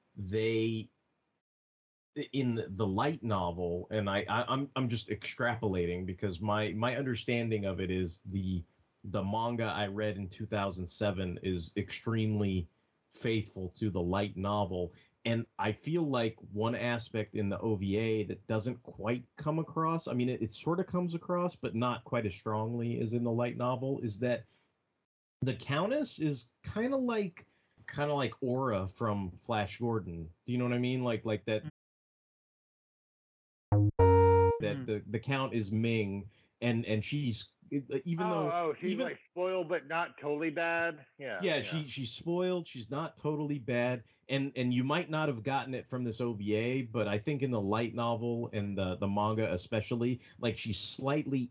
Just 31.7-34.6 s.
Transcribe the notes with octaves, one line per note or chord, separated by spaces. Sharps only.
G#2
F#2 A#4